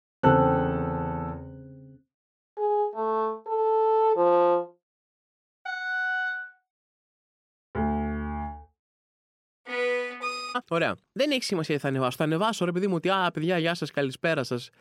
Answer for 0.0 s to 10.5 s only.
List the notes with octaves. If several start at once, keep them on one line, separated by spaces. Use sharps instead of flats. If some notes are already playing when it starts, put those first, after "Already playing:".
E2 C#3 C4 A4 F#6
G#4
A3
A4
F3
F#5
D2
B3 B4
D#6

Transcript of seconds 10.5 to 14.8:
Ωραία. Δεν έχει σημασία τι θα ανεβάσω. Θα ανεβάσω ρε παιδί μου ότι, α, παιδιά, γεια σας, καλησπέρα σας.